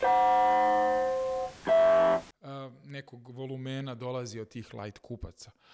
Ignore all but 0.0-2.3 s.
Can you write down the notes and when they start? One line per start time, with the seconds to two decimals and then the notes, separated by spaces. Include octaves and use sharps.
0.03 C5 F#5
1.67 F2 E5